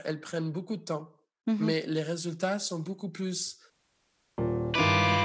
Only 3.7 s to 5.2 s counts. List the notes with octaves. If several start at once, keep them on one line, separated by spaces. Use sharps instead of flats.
D#1 A#2
G2 D#3 E4 F4 B4 D6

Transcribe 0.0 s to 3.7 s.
elles prennent beaucoup de temps. Mm-hmm. Mais les résultats sont beaucoup plus,